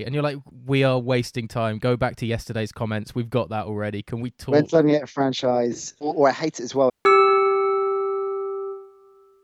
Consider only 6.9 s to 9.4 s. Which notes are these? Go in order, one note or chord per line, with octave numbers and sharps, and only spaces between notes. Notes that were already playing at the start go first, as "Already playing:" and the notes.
G4 E6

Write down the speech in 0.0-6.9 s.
Yeah. And you're like, we are wasting time. Go back to yesterday's comments. We've got that already. Can we talk? When's London get a franchise? Or, or, I hate it as well.